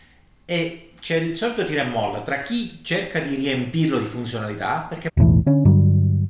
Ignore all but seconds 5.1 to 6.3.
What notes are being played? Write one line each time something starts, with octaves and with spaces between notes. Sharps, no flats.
E1 B1 A2 E3
D3 C#4
G2 D3 F#3 G3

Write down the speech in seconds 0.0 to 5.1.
E c'è il solito tira e molla tra chi cerca di riempirlo di funzionalità perché